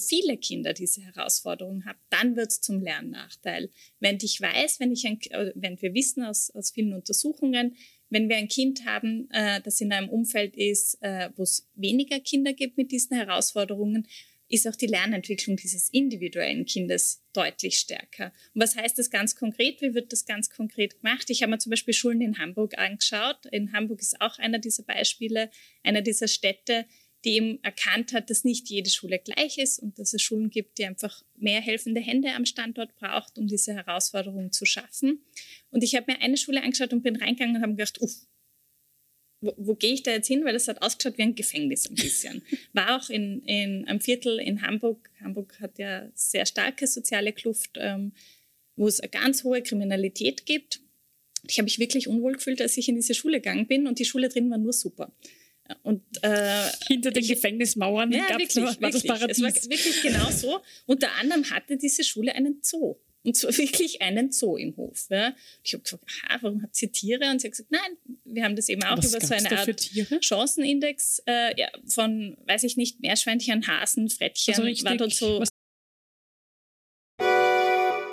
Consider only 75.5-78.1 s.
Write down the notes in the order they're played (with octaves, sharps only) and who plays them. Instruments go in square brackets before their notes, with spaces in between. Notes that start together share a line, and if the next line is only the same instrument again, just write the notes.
[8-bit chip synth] F#4 G#4 F#5 [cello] B4 D5